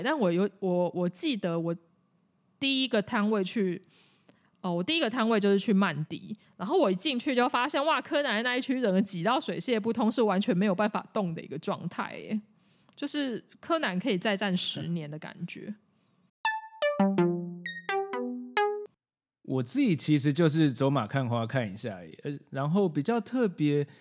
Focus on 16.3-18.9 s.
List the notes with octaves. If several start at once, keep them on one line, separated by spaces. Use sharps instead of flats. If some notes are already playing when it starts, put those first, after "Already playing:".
A5
D5
G3
F3
A#6
G4
B3
G#4